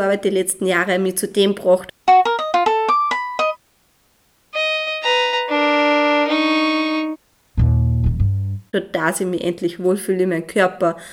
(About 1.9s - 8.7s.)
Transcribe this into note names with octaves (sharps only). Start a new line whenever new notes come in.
F#4
A#4
D#5
F4
A4
D6
B5
D#5
D#5
B4 A#5
D4 A#4
D#4 C#6
D#2 A#2
D#1 D#3
G2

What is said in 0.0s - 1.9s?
Arbeit die letzten Jahre mich zu dem gebracht